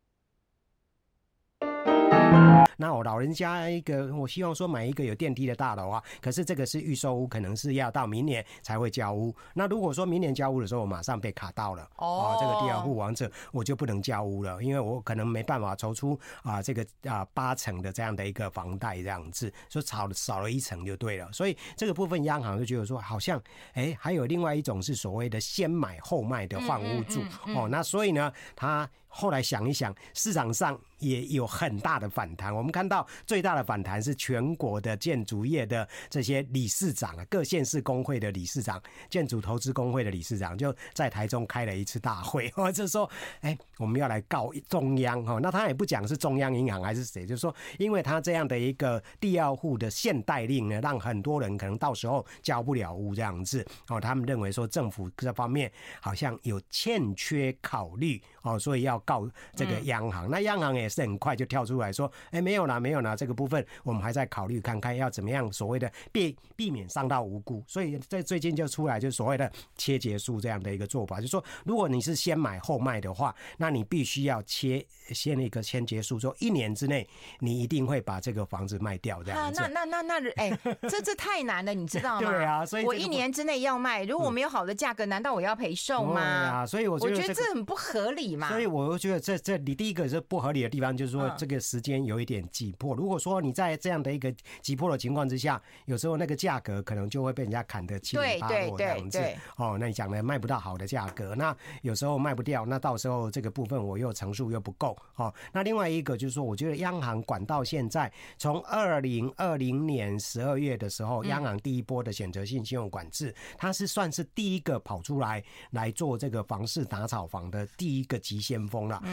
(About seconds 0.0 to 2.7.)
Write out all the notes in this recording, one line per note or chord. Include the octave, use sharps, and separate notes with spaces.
D4
A#3 D#4 E4 G4 D#5 G5
E3 G3 B3 A4 D#5
D2 E3 C5 F6
A2 C#3 A3 F5 G#5 B5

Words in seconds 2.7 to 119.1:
那我老人家一个，我希望说买一个有电梯的大楼啊，可是这个是预售屋，可能是要到明年才会交屋。那如果说明年交屋的时候，我马上被卡到了哦，这个第二户王者我就不能交屋了，因为我可能没办法筹出啊这个啊八成的这样的一个房贷这样子，所以少少了一层就对了。所以这个部分央行就觉得说，好像哎还有另外一种是所谓的先买后卖的换屋住哦，那所以呢他。后来想一想，市场上也有很大的反弹。我们看到最大的反弹是全国的建筑业的这些理事长啊，各县市工会的理事长、建筑投资工会的理事长，就在台中开了一次大会，或者说，哎，我们要来告中 央哈。那他也不讲是中央银行还是谁，就是说，因为他这样的一个第二户的限贷令呢，让很多人可能到时候交不了屋这样子哦。他们认为说政府这方面好像有欠缺考虑哦，所以要。告这个央行，那央行也是很快就跳出来说：“哎，没有啦，没有啦，这个部分我们还在考虑看看要怎么样，所谓的避避免伤到无辜。”所以在最近就出来就所谓的切结束这样的一个做法，就说如果你是先买后卖的话，那你必须要切先一个先结束，说一年之内你一定会把这个房子卖掉这样子。那那那哎，这这太难了，你知道吗？对啊，所以我一年之内要卖，如果我没有好的价格，难道我要赔售吗？对啊，所以我觉得我觉得这很不合理嘛。所以我。又觉得这这你第一个是不合理的地方，就是说这个时间有一点急迫。如果说你在这样的一个急迫的情况之下，有时候那个价格可能就会被人家砍得七零八落这样子。哦，那你讲的卖不到好的价格，那有时候卖不掉，那到时候这个部分我又成数又不够。哦，那另外一个就是说，我觉得央行管到现在，从二零二零年十二月的时候，央行第一波的选择性信用管制，它是算是第一个跑出来来做这个房市打炒房的第一个急先锋了。